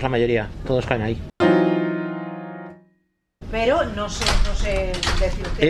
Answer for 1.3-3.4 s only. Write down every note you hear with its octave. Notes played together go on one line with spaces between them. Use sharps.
E3 F#3 C4 D#4 F4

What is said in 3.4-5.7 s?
pero no sé, no sé decirte.